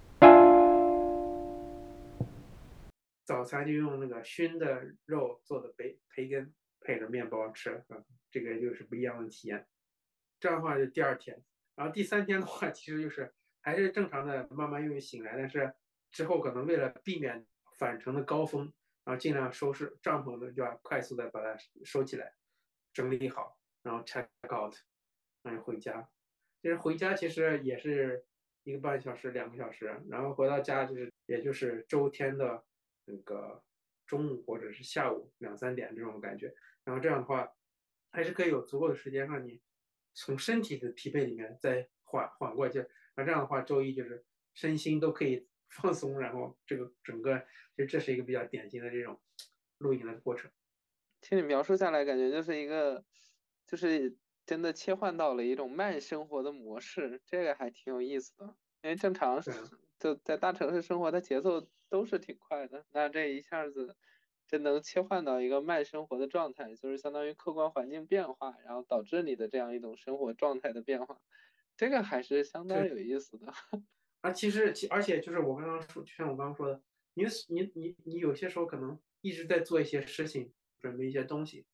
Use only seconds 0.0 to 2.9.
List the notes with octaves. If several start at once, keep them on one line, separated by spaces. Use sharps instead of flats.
D4 F4 E5 G#5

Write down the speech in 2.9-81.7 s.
早餐就用那个熏的肉做的培培根配着面包吃，啊，这个就是不一样的体验。这样的话就第二天，然后第三天的话其实就是还是正常的慢慢又醒来，但是。之后可能为了避免返程的高峰，然后尽量收拾帐篷的就要快速的把它收起来，整理好，然后 check out，然后回家。就是回家其实也是一个半小时、两个小时，然后回到家就是也就是周天的那个中午或者是下午两三点这种感觉。然后这样的话，还是可以有足够的时间让你从身体的疲惫里面再缓缓过去。那这样的话，周一就是身心都可以。放松，然后这个整个其实这是一个比较典型的这种露营的过程。听你描述下来，感觉就是一个，就是真的切换到了一种慢生活的模式，这个还挺有意思的。因为正常就在大城市生活，它节奏都是挺快的，那这一下子真能切换到一个慢生活的状态，就是相当于客观环境变化，然后导致你的这样一种生活状态的变化，这个还是相当有意思的。啊，其实，其而且就是我刚刚说，就像我刚刚说的，你你你你有些时候可能一直在做一些事情，准备一些东西。